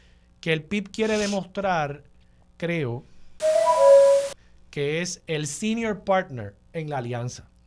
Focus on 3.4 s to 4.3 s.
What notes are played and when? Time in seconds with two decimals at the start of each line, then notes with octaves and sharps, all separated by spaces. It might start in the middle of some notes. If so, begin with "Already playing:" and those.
3.42 D#5
3.54 E5
3.65 B5
3.77 C#5